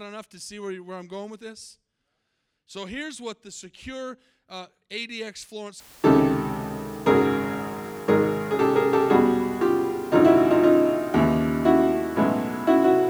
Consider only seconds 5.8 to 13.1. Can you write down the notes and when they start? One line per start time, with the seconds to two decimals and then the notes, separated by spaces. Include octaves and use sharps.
6.04 C#2 C3 D#3 G4 A4
7.06 G#1 F#2 C#3 F#3 G#4 A#4
8.08 G#1 G#2 D#3 G#4 A#4
8.51 G#4
8.59 G4 A4
8.76 G#4 A#4
8.93 G4 A4
9.10 E2 B2 G3 F#4 G#4
9.61 F4 G4
10.12 G#1 F#2 D3 D#4 F4
10.25 E4 F#4
10.50 D#4 F4
10.63 D#4 F4
11.14 D#2 C#3 E3
11.65 E4 F#4
12.16 B1 A2 E3 G#3
12.67 E4 F#4
12.84 E4 F#4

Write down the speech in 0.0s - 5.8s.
enough to see where, where I'm going with this? So here's what the secure uh, ADX Florence,